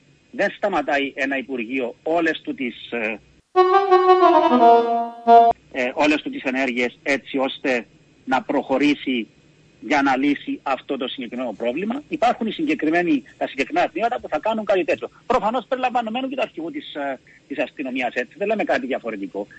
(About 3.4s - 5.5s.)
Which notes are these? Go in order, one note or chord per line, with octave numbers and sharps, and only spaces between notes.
F#4
G4
F#4
F#4
F4
E4
D#4
E4
B3
A#3
A#3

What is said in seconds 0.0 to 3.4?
δεν σταματάει ένα Υπουργείο όλες του τις, ε,